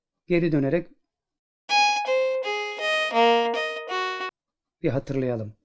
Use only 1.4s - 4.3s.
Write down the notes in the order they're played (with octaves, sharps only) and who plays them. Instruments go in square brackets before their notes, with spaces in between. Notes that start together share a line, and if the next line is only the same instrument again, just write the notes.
[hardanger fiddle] G#5
C5
G#4
D#5
A#3
D#5
F#4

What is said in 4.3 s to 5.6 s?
bir hatırlayalım.